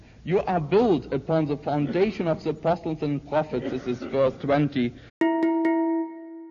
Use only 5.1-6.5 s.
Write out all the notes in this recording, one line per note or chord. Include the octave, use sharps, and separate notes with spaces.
E4
E4
E4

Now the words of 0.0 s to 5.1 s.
you are built upon the foundation of the apostles and prophets. This is verse 20.